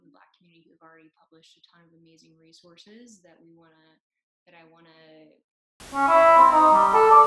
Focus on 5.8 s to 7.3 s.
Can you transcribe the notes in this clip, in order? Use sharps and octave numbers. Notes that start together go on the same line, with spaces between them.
C#4
E4
C4
D#4
G3
A4
D5